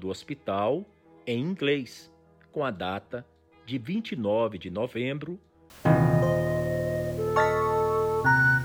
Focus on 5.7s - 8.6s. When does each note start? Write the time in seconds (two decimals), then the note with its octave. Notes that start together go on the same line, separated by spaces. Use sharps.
5.85 D#1 C3 E3 D#5
6.22 C5
7.17 A4
7.36 D#5 A5 C#6 F6 A6 B6
8.25 C3 A#5 F#6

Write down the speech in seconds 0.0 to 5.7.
do hospital em inglês, com a data de 29 de novembro